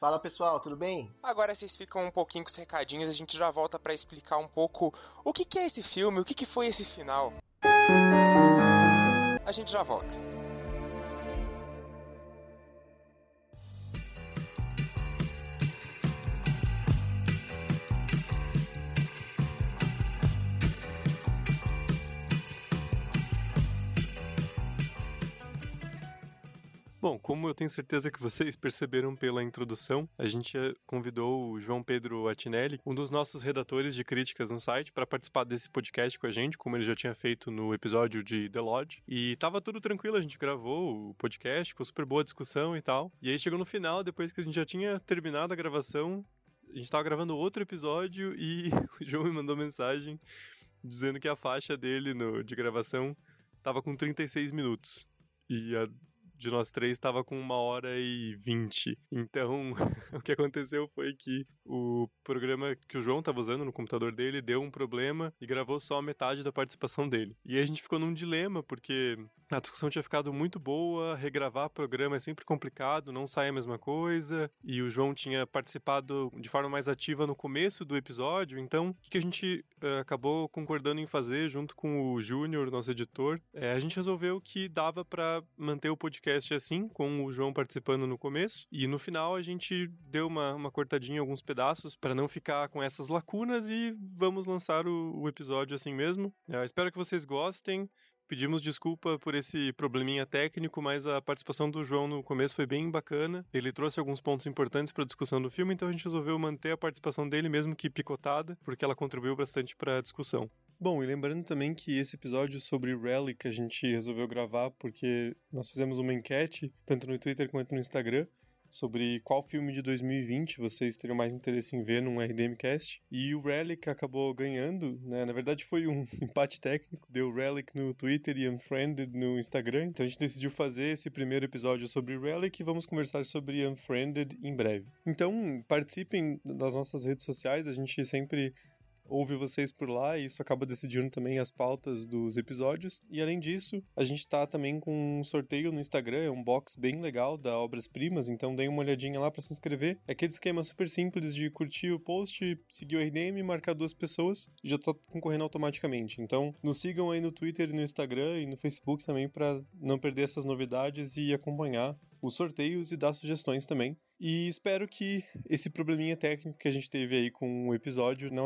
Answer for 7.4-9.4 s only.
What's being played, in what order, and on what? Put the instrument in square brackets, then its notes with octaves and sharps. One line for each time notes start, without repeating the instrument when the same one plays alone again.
[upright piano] G#4 [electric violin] G#5
[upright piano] F#3
[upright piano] D4 [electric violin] A#5
[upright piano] D#3
[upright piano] G#2 [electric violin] G#5
[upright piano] F3
B3